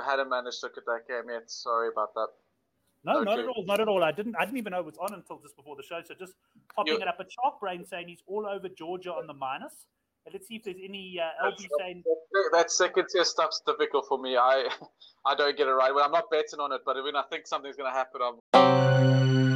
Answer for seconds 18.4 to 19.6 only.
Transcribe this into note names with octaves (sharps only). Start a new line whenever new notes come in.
C3 F#3 C4 G4 F#6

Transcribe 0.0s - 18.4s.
I hadn't managed to look at that game yet. Sorry about that. No, okay. not at all. Not at all. I didn't. I didn't even know it was on until just before the show. So just popping it up. A Sharkbrain saying he's all over Georgia on the minus. And let's see if there's any uh, LB saying that second tier stuff's difficult for me. I I don't get it right. Well, I'm not betting on it, but when I think something's going to happen, I'm